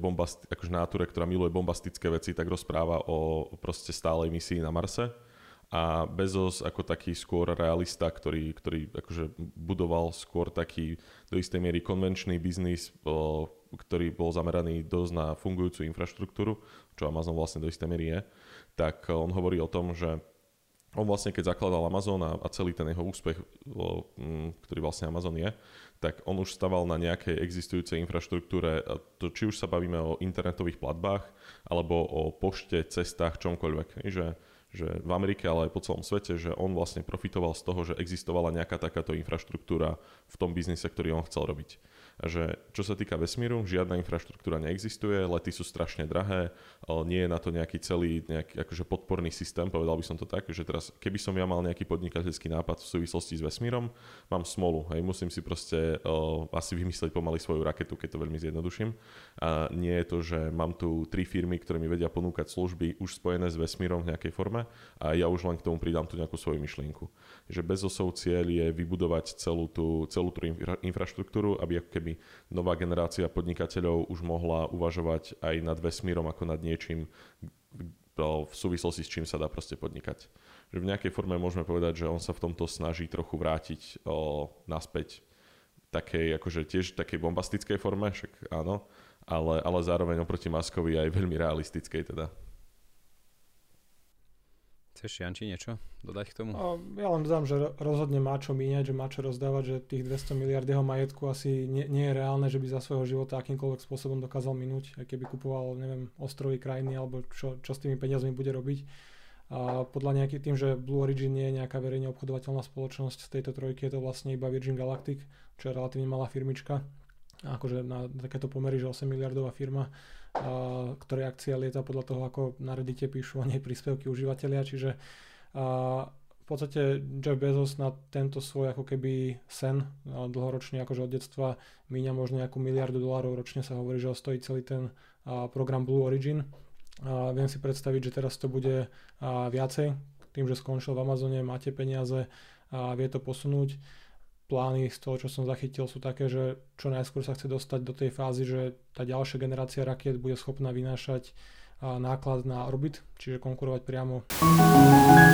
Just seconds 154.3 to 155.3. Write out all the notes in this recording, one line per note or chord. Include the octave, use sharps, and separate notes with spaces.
E3 C#6
G#3 F#5
C#3 F#5
C#3 G#5
E3 F#5
G#6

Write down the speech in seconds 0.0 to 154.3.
bombasti- akože náture, ktorá miluje bombastické veci, tak rozpráva o proste stálej misii na Marse. A Bezos ako taký skôr realista, ktorý, ktorý akože budoval skôr taký do istej miery konvenčný biznis, eh, ktorý bol zameraný dosť na fungujúcu infraštruktúru, čo Amazon vlastne do istej miery je, tak on hovorí o tom, že on vlastne keď zakladal Amazon a, a celý ten jeho úspech, o, m, ktorý vlastne Amazon je, tak on už staval na nejakej existujúcej infraštruktúre, to, či už sa bavíme o internetových platbách, alebo o pošte, cestách, čomkoľvek. Že, že v Amerike, ale aj po celom svete, že on vlastne profitoval z toho, že existovala nejaká takáto infraštruktúra v tom biznise, ktorý on chcel robiť že čo sa týka vesmíru, žiadna infraštruktúra neexistuje, lety sú strašne drahé, nie je na to nejaký celý nejaký akože podporný systém, povedal by som to tak, že teraz keby som ja mal nejaký podnikateľský nápad v súvislosti s vesmírom, mám smolu, hej, musím si proste uh, asi vymyslieť pomaly svoju raketu, keď to veľmi zjednoduším. A nie je to, že mám tu tri firmy, ktoré mi vedia ponúkať služby už spojené s vesmírom v nejakej forme a ja už len k tomu pridám tú nejakú svoju myšlienku. Že Bezosov cieľ je vybudovať celú tú, celú tú infraštruktúru, aby ako keby keby nová generácia podnikateľov už mohla uvažovať aj nad vesmírom ako nad niečím, v súvislosti s čím sa dá proste podnikať. Že v nejakej forme môžeme povedať, že on sa v tomto snaží trochu vrátiť o, naspäť takej, akože tiež takej bombastickej forme, však áno, ale, ale zároveň oproti Maskovi aj veľmi realistickej teda. Chceš, Janči, niečo dodať k tomu? Ja len dodám, že rozhodne má čo míňať, že má čo rozdávať, že tých 200 miliard jeho majetku asi nie, nie je reálne, že by za svojho života akýmkoľvek spôsobom dokázal minúť, aj keby kupoval, neviem, ostrovy, krajiny, alebo čo, čo s tými peniazmi bude robiť. A podľa nejakým tým, že Blue Origin nie je nejaká verejne obchodovateľná spoločnosť z tejto trojky, je to vlastne iba Virgin Galactic, čo je relatívne malá firmička. Akože na takéto pomery, že 8 miliardová firma, a, ktorej akcia lieta podľa toho, ako na Reddite píšu o nej príspevky užívateľia, čiže a, v podstate Jeff Bezos na tento svoj ako keby sen dlhoročný akože od detstva míňa možno nejakú miliardu dolárov ročne sa hovorí, že stojí celý ten a, program Blue Origin. A viem si predstaviť, že teraz to bude viacej, tým, že skončil v Amazone, máte peniaze a vie to posunúť plány z toho, čo som zachytil, sú také, že čo najskôr sa chce dostať do tej fázy, že tá ďalšia generácia rakiet bude schopná vynášať náklad na orbit, čiže konkurovať priamo